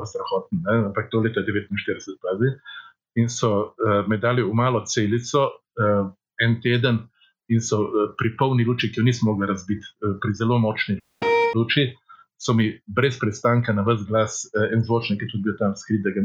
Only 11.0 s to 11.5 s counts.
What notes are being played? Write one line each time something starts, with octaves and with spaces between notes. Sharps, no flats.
A#4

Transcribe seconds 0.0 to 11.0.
strahotno, ne? ampak to leta 49, pazi. In so uh, me dali v malo celico, uh, en teden, in so uh, pri polni luči, ki jo nismo mogli razbiti, uh, pri zelo močni